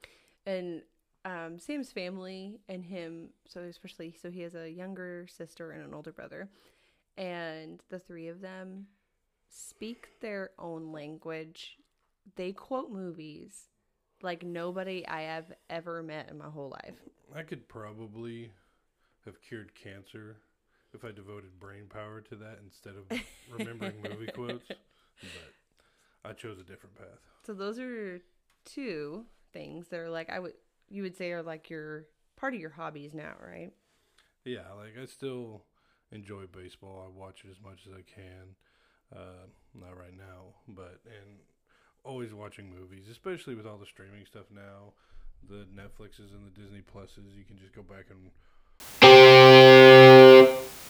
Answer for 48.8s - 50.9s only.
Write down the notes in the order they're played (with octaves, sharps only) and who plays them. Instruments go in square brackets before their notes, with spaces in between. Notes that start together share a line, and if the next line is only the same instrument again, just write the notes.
[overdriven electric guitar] C4 G4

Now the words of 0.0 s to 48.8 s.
And um, Sam's family and him, so especially, so he has a younger sister and an older brother, and the three of them speak their own language. They quote movies like nobody I have ever met in my whole life. i could probably have cured cancer if i devoted brain power to that instead of remembering movie quotes but i chose a different path So those are two things that are like I would you would say are like your part of your hobbies now, right? Yeah, like I still enjoy baseball. I watch it as much as I can. Uh, not right now, but and always watching movies, especially with all the streaming stuff now, the Netflixes and the Disney Pluses. You can just go back and